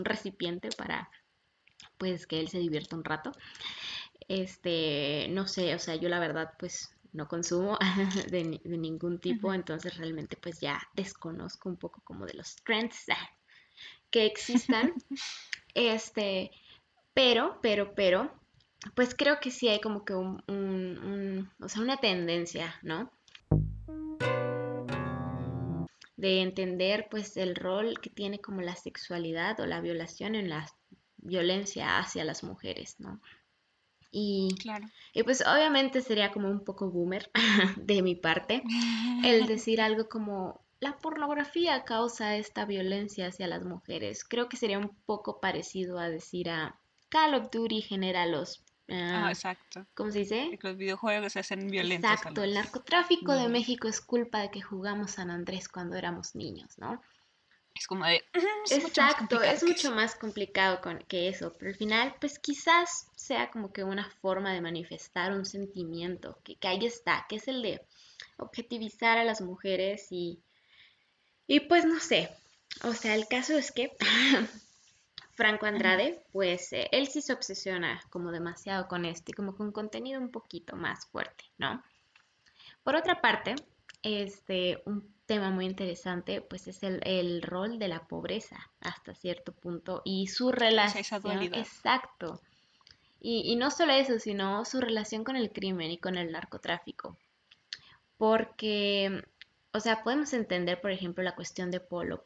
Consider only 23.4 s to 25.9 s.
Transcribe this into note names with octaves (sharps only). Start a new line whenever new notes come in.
G#1
D#4
B2 B3 D4 C5
F2 C#3
E3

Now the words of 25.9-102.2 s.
De entender pues el rol que tiene como la sexualidad o la violación en la violencia hacia las mujeres, ¿no? Y, Claro. y pues obviamente sería como un poco boomer de mi parte el decir algo como la pornografía causa esta violencia hacia las mujeres. Creo que sería un poco parecido a decir a Call of Duty genera los, Ah, ah, exacto. ¿cómo se dice? Que los videojuegos se hacen violentos Exacto, el narcotráfico de. México es culpa de que jugamos San Andrés cuando éramos niños, ¿no? Es como de... "Mm, es mucho Exacto, complicado es mucho eso". más complicado con, que eso, pero al final, pues quizás sea como que una forma de manifestar un sentimiento, que, que ahí está, que es el de objetivizar a las mujeres y, y pues no sé, o sea, el caso es que Franco Andrade, pues eh, él sí se obsesiona como demasiado con esto y como con contenido un poquito más fuerte, ¿no? Por otra parte, este, un tema muy interesante, pues es el, el rol de la pobreza hasta cierto punto y su esa relación, dualidad. exacto. Y, y no solo eso, sino su relación con el crimen y con el narcotráfico. Porque, o sea, podemos entender, por ejemplo, la cuestión de Polo.